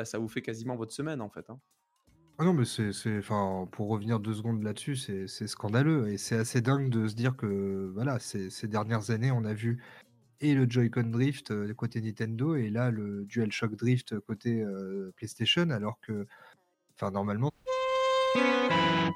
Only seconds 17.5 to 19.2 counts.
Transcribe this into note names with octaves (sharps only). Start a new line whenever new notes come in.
C5
B3 C#4
F#2 E3 B5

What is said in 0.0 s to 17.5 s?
ça vous fait quasiment votre semaine en fait. Hein. Ah non, mais c'est, c'est, enfin, pour revenir deux secondes là-dessus, c'est, scandaleux et c'est assez dingue de se dire que, voilà, ces, ces dernières années, on a vu et le Joy-Con Drift euh, côté Nintendo et là le DualShock Drift côté euh, PlayStation, alors que, enfin, normalement,